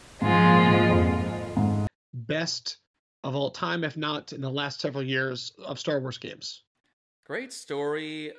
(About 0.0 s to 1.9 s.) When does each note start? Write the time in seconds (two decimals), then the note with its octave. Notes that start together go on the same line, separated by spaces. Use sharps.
0.22 G#2 F3 G#3 F4
0.44 A#2
0.67 G#2
0.90 F2
1.57 G#2